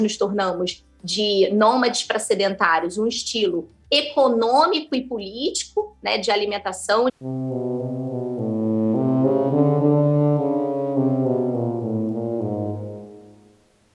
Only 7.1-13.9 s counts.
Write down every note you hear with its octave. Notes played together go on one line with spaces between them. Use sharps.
C3
B2
C3
B2
A2
C3
C#3
D3
D3
C#3
C3
B2
A#2
A2
A#2
G#2